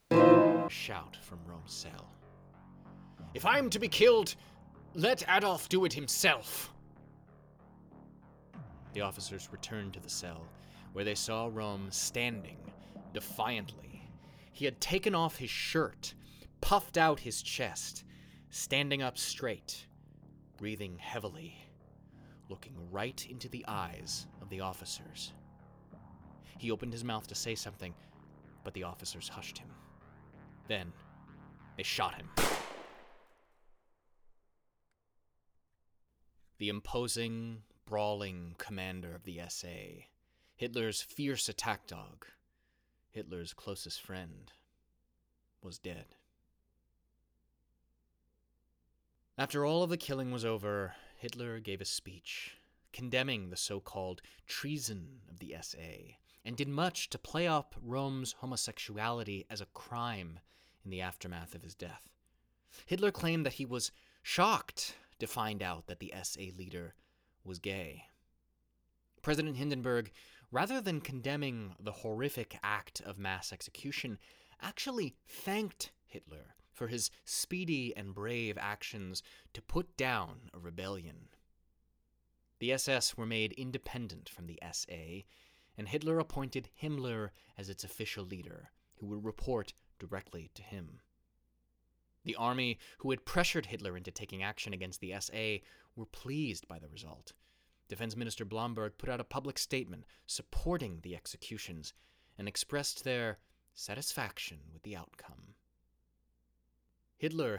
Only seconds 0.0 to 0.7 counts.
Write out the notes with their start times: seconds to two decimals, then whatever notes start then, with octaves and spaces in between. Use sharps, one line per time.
0.11 E3
0.14 F3
0.16 F4
0.19 D#4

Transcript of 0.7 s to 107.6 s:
shout from Röhm's cell. If I'm to be killed, let Adolf do it himself. The officers returned to the cell, where they saw Röhm standing defiantly. He had taken off his shirt, puffed out his chest, standing up straight, breathing heavily, looking right into the eyes of the officers. He opened his mouth to say something, but the officers hushed him. Then, they shot him. The imposing, brawling commander of the SA, Hitler's fierce attack dog, Hitler's closest friend, was dead. After all of the killing was over, Hitler gave a speech condemning the so called treason of the SA and did much to play up Röhm's homosexuality as a crime in the aftermath of his death. Hitler claimed that he was shocked to find out that the SA leader was gay. President Hindenburg, rather than condemning the horrific act of mass execution, actually thanked Hitler for his speedy and brave actions to put down a rebellion. The SS were made independent from the SA and Hitler appointed Himmler as its official leader, who would report directly to him. The army, who had pressured Hitler into taking action against the SA, were pleased by the result. Defense Minister Blomberg put out a public statement supporting the executions and expressed their satisfaction with the outcome. Hitler